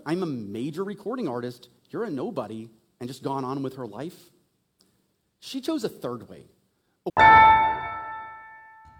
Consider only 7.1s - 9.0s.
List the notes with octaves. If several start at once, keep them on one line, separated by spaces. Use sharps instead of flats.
A5 E6 A6 C#7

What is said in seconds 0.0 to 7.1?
I'm a major recording artist, you're a nobody, and just gone on with her life. She chose a third way, a